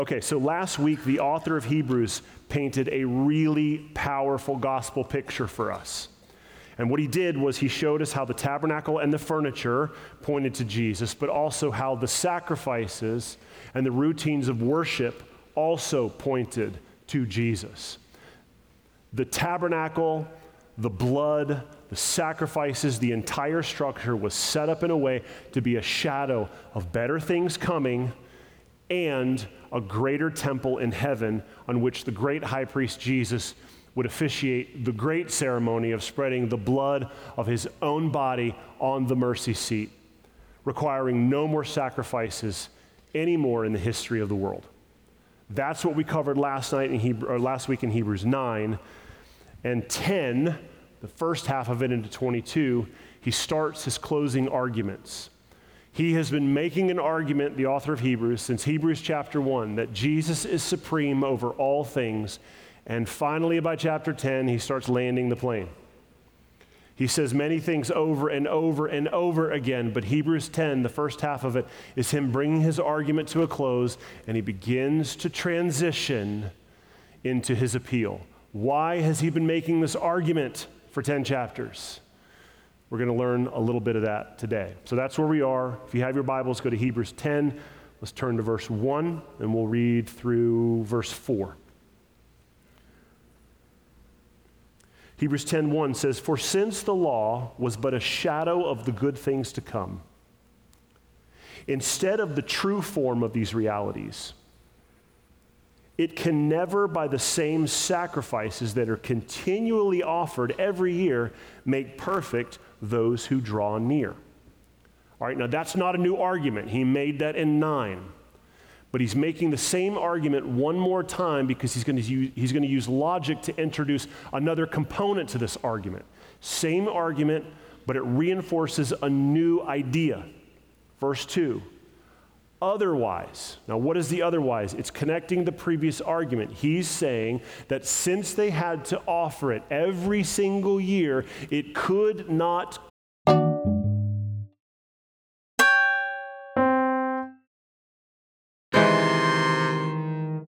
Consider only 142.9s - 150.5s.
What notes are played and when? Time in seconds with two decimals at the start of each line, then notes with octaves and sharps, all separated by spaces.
143.27 D#3 E3 A#3 D4 F#4 D5
143.64 F#2 G#3
143.84 G#2
145.59 C#5 G5
146.56 C4
148.74 C3 D#3 E3 G#3 C5 C6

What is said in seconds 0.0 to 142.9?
Okay, so last week the author of Hebrews painted a really powerful gospel picture for us. And what he did was he showed us how the tabernacle and the furniture pointed to Jesus, but also how the sacrifices and the routines of worship also pointed to Jesus. The tabernacle, the blood, the sacrifices, the entire structure was set up in a way to be a shadow of better things coming and a greater temple in heaven on which the great high priest Jesus would officiate the great ceremony of spreading the blood of his own body on the mercy seat, requiring no more sacrifices anymore in the history of the world. That's what we covered last night in Hebrew, or last week in Hebrews 9 and 10, the first half of it into 22, he starts his closing arguments. He has been making an argument, the author of Hebrews, since Hebrews chapter 1, that Jesus is supreme over all things. And finally, by chapter 10, he starts landing the plane. He says many things over and over and over again, but Hebrews 10, the first half of it, is him bringing his argument to a close, and he begins to transition into his appeal. Why has he been making this argument for 10 chapters? We're going to learn a little bit of that today. So that's where we are. If you have your Bibles, go to Hebrews 10. Let's turn to verse 1, and we'll read through verse 4. Hebrews 10:1 says, "For since the law was but a shadow of the good things to come, instead of the true form of these realities, it can never, by the same sacrifices that are continually offered every year, make perfect those who draw near. All right, now that's not a new argument. He made that in 9. But he's making the same argument one more time because he's going, to use, he's going to use logic to introduce another component to this argument. Same argument, but it reinforces a new idea. Verse 2 Otherwise, now what is the otherwise? It's connecting the previous argument. He's saying that since they had to offer it every single year, it could not